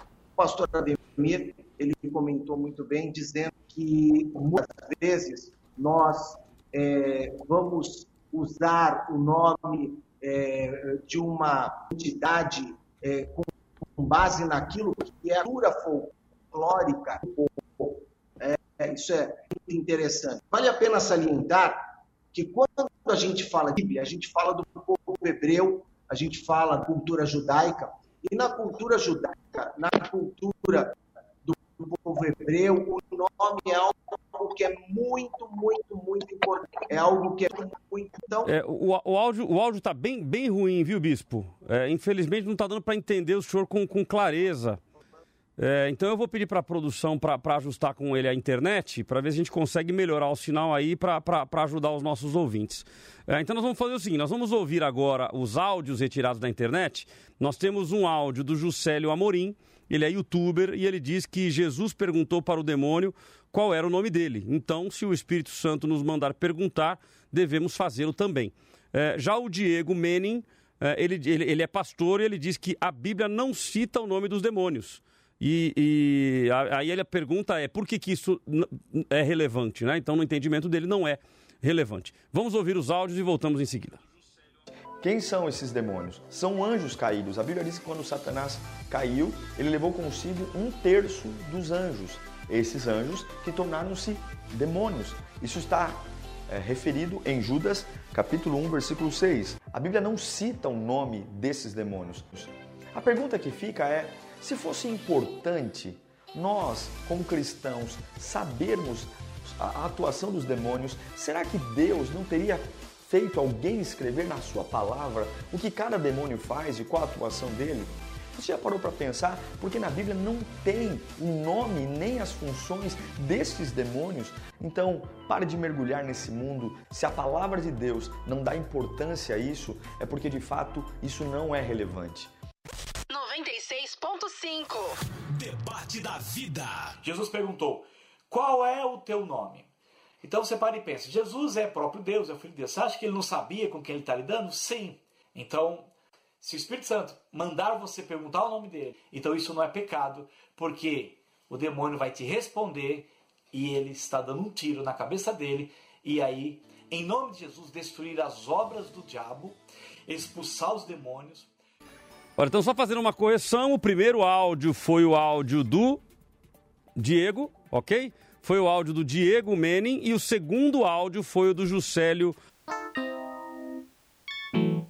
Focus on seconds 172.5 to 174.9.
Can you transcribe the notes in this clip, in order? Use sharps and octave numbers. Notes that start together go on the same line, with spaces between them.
D#4 F4 A4
C4 E4 D#5 A#5
C#6 A6
A2 E3 F#3 A3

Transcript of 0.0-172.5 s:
O pastor Ademir, ele comentou muito bem, dizendo que muitas vezes nós é, vamos usar o nome é, de uma entidade é, com, base naquilo que é a cultura folclórica do povo. É, isso é muito interessante. Vale a pena salientar que quando a gente fala de Bíblia, a gente fala do povo hebreu, a gente fala cultura judaica, e na cultura judaica, na cultura do povo hebreu, o nome é algo que é muito, muito, muito importante. É algo que é muito. Então... É, o, o áudio o áudio está bem, bem ruim, viu, Bispo? É, infelizmente não está dando para entender o senhor com, com clareza. É, então eu vou pedir para a produção para ajustar com ele a internet, para ver se a gente consegue melhorar o sinal aí para ajudar os nossos ouvintes. É, então nós vamos fazer o seguinte: nós vamos ouvir agora os áudios retirados da internet. Nós temos um áudio do Juscelio Amorim, ele é youtuber e ele diz que Jesus perguntou para o demônio qual era o nome dele. Então, se o Espírito Santo nos mandar perguntar, devemos fazê-lo também. É, já o Diego Menin, é, ele, ele, ele, é pastor e ele diz que a Bíblia não cita o nome dos demônios. E, e aí a pergunta é por que, que isso é relevante, né? Então, no entendimento dele, não é relevante. Vamos ouvir os áudios e voltamos em seguida. Quem são esses demônios? São anjos caídos. A Bíblia diz que quando Satanás caiu, ele levou consigo um terço dos anjos. Esses anjos que tornaram-se demônios. Isso está é, referido em Judas, capítulo 1, versículo 6. A Bíblia não cita o nome desses demônios. A pergunta que fica é: se fosse importante nós, como cristãos, sabermos a atuação dos demônios, será que Deus não teria feito alguém escrever na sua palavra o que cada demônio faz e qual a atuação dele? Você já parou para pensar? Porque na Bíblia não tem o nome nem as funções destes demônios. Então, pare de mergulhar nesse mundo. Se a palavra de Deus não dá importância a isso, é porque de fato isso não é relevante. 96.5 Debate da vida. Jesus perguntou: Qual é o teu nome? Então você para e pensa, Jesus é próprio Deus, é o Filho de Deus. Você acha que ele não sabia com quem ele está lidando? Sim. Então, se o Espírito Santo mandar você perguntar o nome dele, então isso não é pecado, porque o demônio vai te responder e ele está dando um tiro na cabeça dele, e aí, em nome de Jesus, destruir as obras do diabo, expulsar os demônios. Olha, então só fazendo uma correção, o primeiro áudio foi o áudio do Diego, ok? foi o áudio do Diego Menin e o segundo áudio foi o do Juscelio